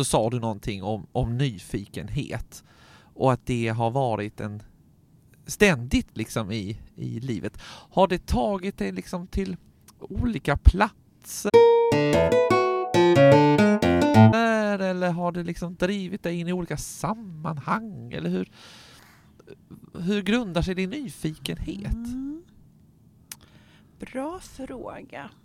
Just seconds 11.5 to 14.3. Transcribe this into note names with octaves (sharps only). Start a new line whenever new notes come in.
A#4
D3
E2
B4
F#4
F3
C#3
D3
G#3
F2
D4
A2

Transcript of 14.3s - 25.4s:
eller har det liksom drivit dig in i olika sammanhang eller hur, hur grundar sig din nyfikenhet? Mm. Bra fråga.